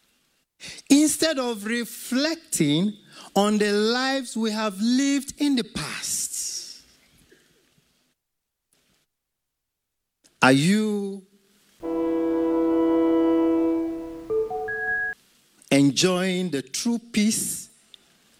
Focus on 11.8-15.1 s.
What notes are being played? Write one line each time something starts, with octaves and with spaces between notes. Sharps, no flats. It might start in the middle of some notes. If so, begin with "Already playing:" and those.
G2 E4
A4
F#5
G#6
G#6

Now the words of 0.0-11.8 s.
Instead of reflecting on the lives we have lived in the past, are you